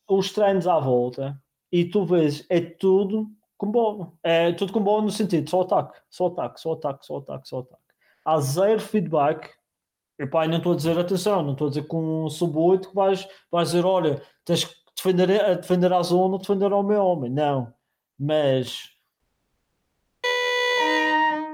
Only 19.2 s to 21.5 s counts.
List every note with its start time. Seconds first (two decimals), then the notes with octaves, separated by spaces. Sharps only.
20.24 B4
20.79 D#4 A#5